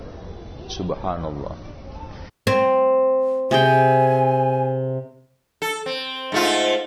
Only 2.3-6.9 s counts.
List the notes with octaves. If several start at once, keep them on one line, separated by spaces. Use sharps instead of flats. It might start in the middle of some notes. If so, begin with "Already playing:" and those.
C4
C3 G#4 G5 G#5
A4
C4
G#2 A3 F4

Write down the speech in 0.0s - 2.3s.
Subhanallah.